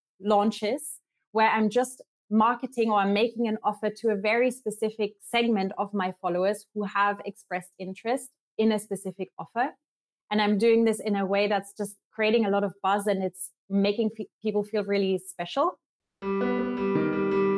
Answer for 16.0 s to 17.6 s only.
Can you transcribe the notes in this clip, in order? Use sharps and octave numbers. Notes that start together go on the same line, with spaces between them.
G3
B3
B3
G3
D#3
G3
G3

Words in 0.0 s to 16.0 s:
launches, where I'm just marketing or I'm making an offer to a very specific segment of my followers who have expressed interest in a specific offer. And I'm doing this in a way that's just creating a lot of buzz and it's making f- people feel really special.